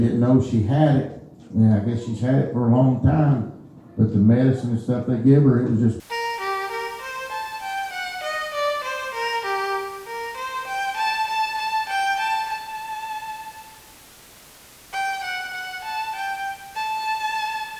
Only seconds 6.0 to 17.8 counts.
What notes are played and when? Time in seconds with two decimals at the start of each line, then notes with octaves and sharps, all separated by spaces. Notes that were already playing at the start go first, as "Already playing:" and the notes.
6.10 A#4
6.40 G4
6.71 A#4
7.02 C5
7.32 A5
7.62 G5
7.93 F#5
8.23 D#5
8.54 D5
8.84 C5
9.14 A#4
9.45 G4
10.06 A#4
10.37 C5
10.67 G5
10.97 A5
11.27 A5
11.58 A5
11.89 G5
12.20 A5
12.50 A5
14.93 G5
15.24 F#5
15.54 F#5
15.84 A5
16.15 G5
16.75 A5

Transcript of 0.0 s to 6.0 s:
didn't know she had it. And I guess she's had it for a long time, but the medicine and stuff they give her, it was just